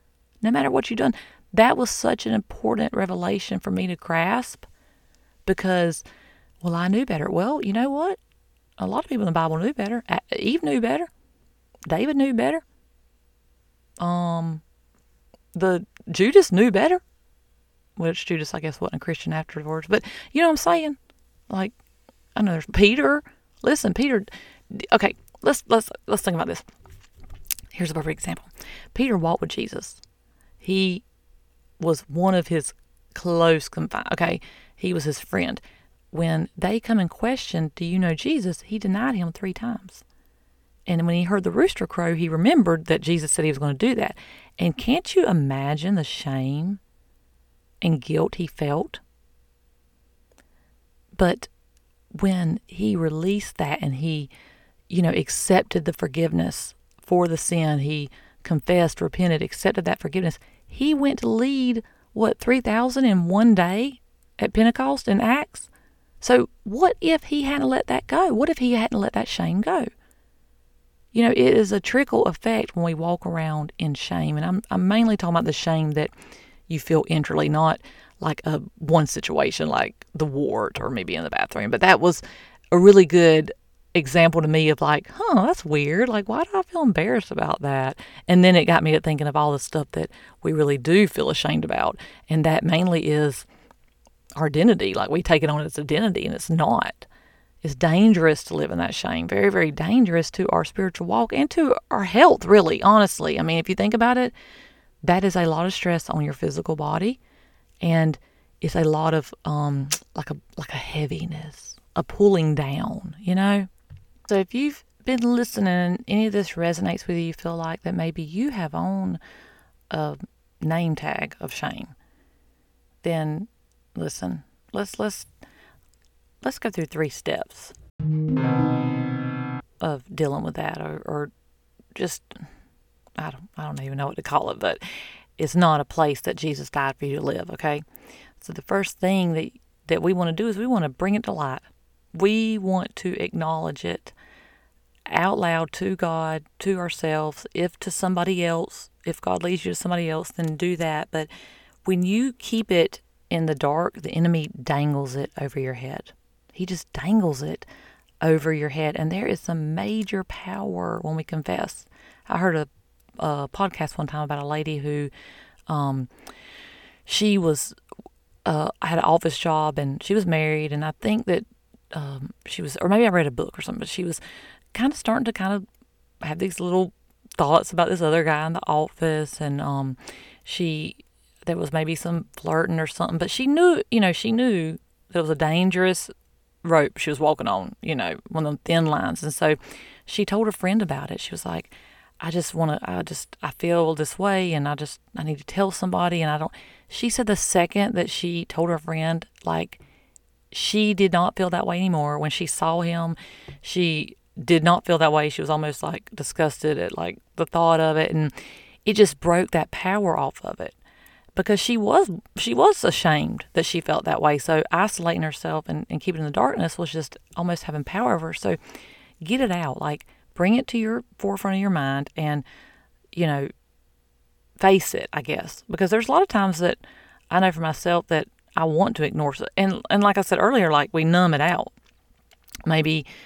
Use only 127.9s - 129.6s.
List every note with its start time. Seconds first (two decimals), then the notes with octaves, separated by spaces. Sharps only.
128.00 D#3
128.28 C4
128.37 C3
128.43 B2
128.59 D#4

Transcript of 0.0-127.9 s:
No matter what you've done. That was such an important revelation for me to grasp because, well, I knew better. Well, you know what? A lot of people in the Bible knew better. Eve knew better. David knew better. Um, the Judas knew better. Which Judas, I guess, wasn't a Christian afterwards. But you know what I'm saying? Like, I know there's Peter. Listen, Peter. Okay, let's let's let's think about this. Here's a perfect example. Peter walked with Jesus. He was one of his close confines. Okay, he was his friend. When they come and question, "Do you know Jesus?" He denied him three times. And when he heard the rooster crow, he remembered that Jesus said he was going to do that. And can't you imagine the shame and guilt he felt? But when he released that and he you know, accepted the forgiveness for the sin. He confessed, repented, accepted that forgiveness. He went to lead, what, 3,000 in one day at Pentecost in Acts? So, what if he hadn't let that go? What if he hadn't let that shame go? You know, it is a trickle effect when we walk around in shame. And I'm, I'm mainly talking about the shame that you feel inwardly, not like a one situation like the wart or maybe in the bathroom. But that was a really good example to me of like, huh, that's weird. Like, why do I feel embarrassed about that? And then it got me to thinking of all the stuff that we really do feel ashamed about. And that mainly is our identity. Like, we take it on as identity, and it's not. It's dangerous to live in that shame. Very, very dangerous to our spiritual walk and to our health, really, honestly. I mean, if you think about it, that is a lot of stress on your physical body. And it's a lot of um like a like a heaviness, a pulling down, you know? So if you've been listening and any of this resonates with you, you feel like that maybe you have on a name tag of shame, then listen, let's let's let's go through three steps